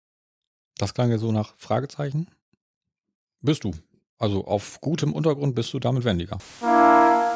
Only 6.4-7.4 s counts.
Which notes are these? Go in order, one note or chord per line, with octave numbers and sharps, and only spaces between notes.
A#3 D4 E4 F5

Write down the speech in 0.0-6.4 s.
das klang ja so nach Fragezeichen. Bist du. Also auf gutem Untergrund bist du damit wendiger.